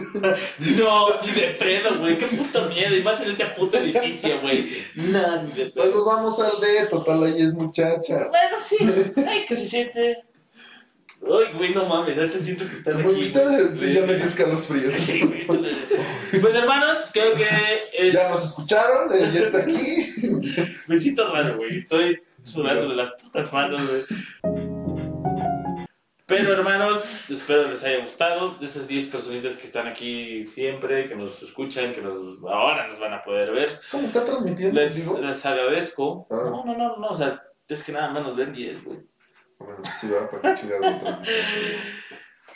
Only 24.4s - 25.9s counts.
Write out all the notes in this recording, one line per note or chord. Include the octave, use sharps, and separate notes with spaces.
F2 C#3 G#3 D#5
F1 F2 C3 D#3
D#2 C#3 F#3 F#5
F#5
F5
F3 G#5